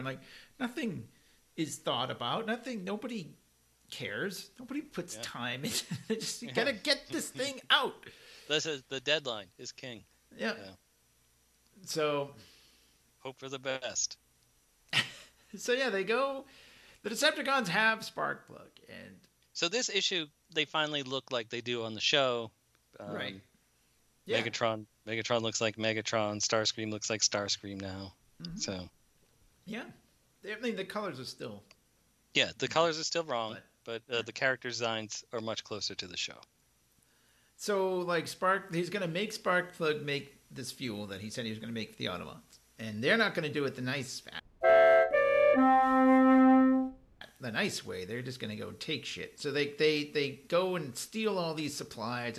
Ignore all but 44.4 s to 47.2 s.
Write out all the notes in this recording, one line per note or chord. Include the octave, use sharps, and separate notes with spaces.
F#4 A4 C5 E5
B2 C#5 D5
C4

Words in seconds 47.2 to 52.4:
the nice way. They're just gonna go take shit. So they they they go and steal all these supplies.